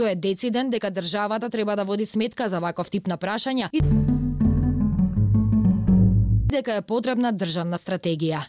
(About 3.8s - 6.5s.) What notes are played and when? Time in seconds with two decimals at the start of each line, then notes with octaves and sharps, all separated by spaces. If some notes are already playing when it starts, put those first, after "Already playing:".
Already playing: F1 F2 D3
3.91 A3
4.08 B3
4.40 A3
4.44 F1 F2 D3 B3
4.57 A3
4.63 B3
4.81 G#3
4.92 F3
4.99 F#3
5.16 A1 G#2 G#3
5.34 A3
5.52 A3
5.65 F#3
5.70 G#3
5.87 A1 G#2 F#3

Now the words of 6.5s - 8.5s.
дека е потребна државна стратегија.